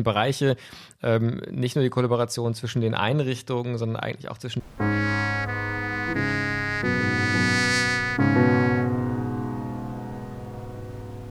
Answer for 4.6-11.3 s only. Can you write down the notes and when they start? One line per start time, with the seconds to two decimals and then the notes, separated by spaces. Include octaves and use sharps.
4.80 G#2 C#4
5.47 B3
6.08 E3
6.15 G#2 C#3 G#3
6.83 F#2 B2 B3
7.00 G#2
7.17 G#2
7.34 F#2 B2
8.18 G#2 C#3 C#4
8.35 B2